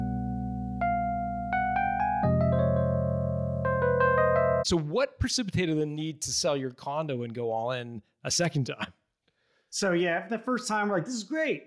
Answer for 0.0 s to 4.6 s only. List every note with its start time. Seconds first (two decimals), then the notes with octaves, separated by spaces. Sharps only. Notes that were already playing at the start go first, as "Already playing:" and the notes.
Already playing: C2 B2 G3 B3 F#5
0.81 F5
1.53 F#5
1.76 G5
2.00 G#5
2.23 F2 C3 F3 G#3 D#5
2.41 E5
2.52 C5
2.59 C#5
2.76 C5
3.65 C5
3.82 B4
4.00 C5
4.18 D#5
4.36 E5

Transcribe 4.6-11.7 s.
So, what precipitated the need to sell your condo and go all in a second time? So yeah, the first time we're like, this is great.